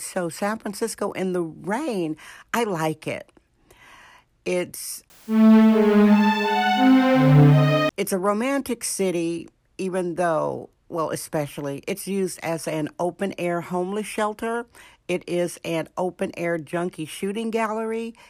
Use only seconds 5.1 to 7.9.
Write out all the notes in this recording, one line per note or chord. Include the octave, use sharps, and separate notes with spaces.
A3
G#3
A5
F#5
C4
D3
D#5